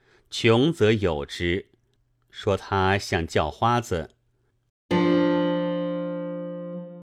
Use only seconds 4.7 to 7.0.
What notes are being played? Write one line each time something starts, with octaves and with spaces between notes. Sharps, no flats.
F3 D4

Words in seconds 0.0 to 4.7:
穷则有之，说他像叫花子。